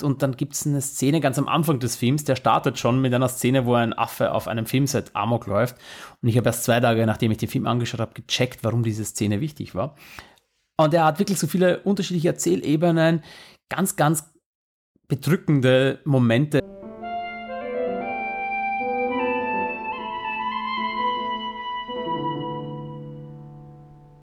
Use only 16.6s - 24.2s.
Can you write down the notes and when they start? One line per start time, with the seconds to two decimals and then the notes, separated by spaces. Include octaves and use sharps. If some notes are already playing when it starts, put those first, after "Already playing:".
Already playing: G3
16.82 A3
17.02 F5
17.48 C5
17.61 B3 D5
17.74 B3 E5
17.87 G3 F5
18.00 A3 G5
18.80 B3
18.93 B3
19.07 C4 B5
19.19 B3 A5
19.39 A3
19.53 G3
19.59 A3
19.92 C6
19.98 A3 B5
20.12 B5
20.24 A5
20.38 B5
20.51 C6
20.64 C6
20.77 A3 B5
20.87 C6
20.96 B3 B5
21.17 A3
21.57 B5
21.88 B3
21.96 A3
22.06 E3
22.16 D3
22.35 D3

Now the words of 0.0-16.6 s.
Und dann gibt's eine Szene ganz am Anfang des Films, der startet schon mit einer Szene, wo ein Affe auf einem Filmset Amok läuft. Und ich habe erst zwei Tage, nachdem ich den Film angeschaut habe, gecheckt, warum diese Szene wichtig war. Und er hat wirklich so viele unterschiedliche Erzählebenen, ganz, ganz bedrückende Momente.